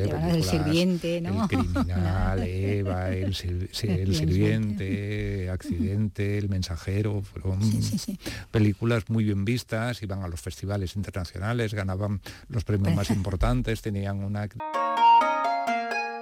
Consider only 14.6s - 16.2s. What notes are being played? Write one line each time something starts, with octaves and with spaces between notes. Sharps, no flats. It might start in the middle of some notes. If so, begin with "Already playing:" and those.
Already playing: D#4
A#3 C#5
A#4
C#4 D#5
F5
A#3 F5
G#5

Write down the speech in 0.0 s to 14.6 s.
el sirviente ¿no? el criminal Eva el, sirviente. Accidente el mensajero fueron películas muy bien vistas iban a los festivales internacionales ganaban los premios más importantes tenían una